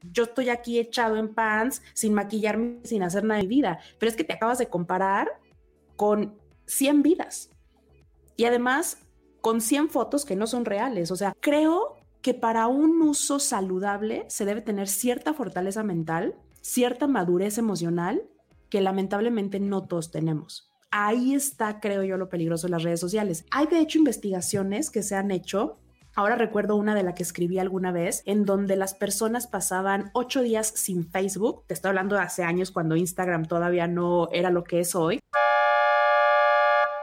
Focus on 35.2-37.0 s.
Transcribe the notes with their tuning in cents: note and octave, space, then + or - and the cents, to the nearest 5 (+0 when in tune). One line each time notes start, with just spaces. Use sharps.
D5 +0 F5 +35 G#5 +5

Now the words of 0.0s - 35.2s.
Yo estoy aquí echado en pants, sin maquillarme, sin hacer nada de vida, pero es que te acabas de comparar con 100 vidas y además con 100 fotos que no son reales. O sea, creo que para un uso saludable se debe tener cierta fortaleza mental, cierta madurez emocional que lamentablemente no todos tenemos. Ahí está, creo yo, lo peligroso de las redes sociales. Hay de hecho investigaciones que se han hecho Ahora recuerdo una de la que escribí alguna vez, en donde las personas pasaban ocho días sin Facebook. Te estoy hablando de hace años cuando Instagram todavía no era lo que es hoy.